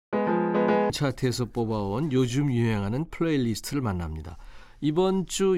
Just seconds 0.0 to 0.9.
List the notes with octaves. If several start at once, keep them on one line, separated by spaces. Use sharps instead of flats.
G#3 B3
F3 G#3
G#3 B3
G#3 B3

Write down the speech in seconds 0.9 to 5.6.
차트에서 뽑아온 요즘 유행하는 플레이리스트를 만납니다. 이번 주